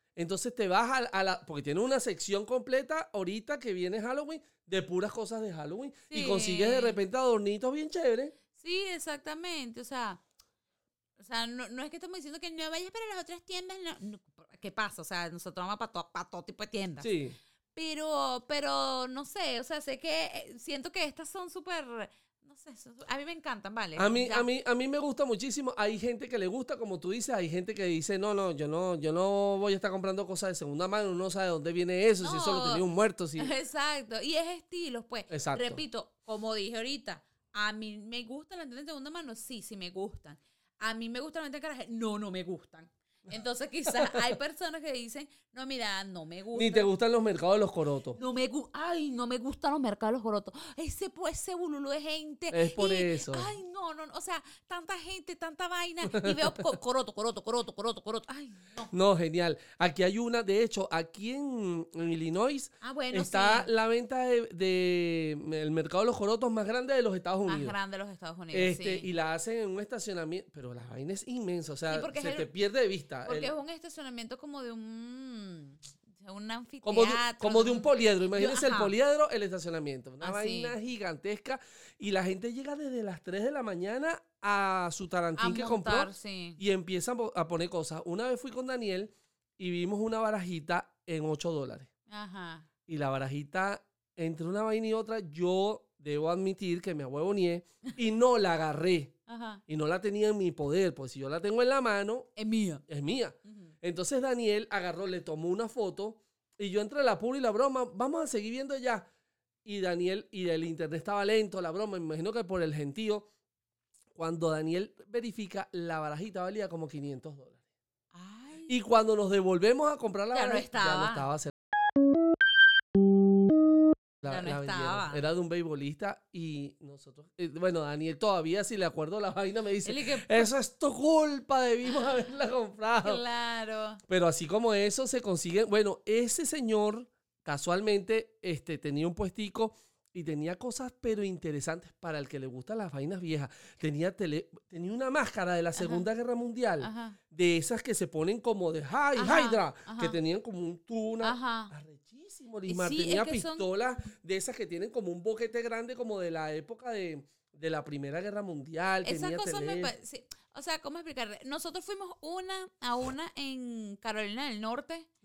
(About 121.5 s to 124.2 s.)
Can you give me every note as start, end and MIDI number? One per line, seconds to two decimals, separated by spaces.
121.73 121.89 80
121.96 122.13 61
122.14 122.34 64
122.41 122.79 91
122.95 123.49 55
123.50 123.93 63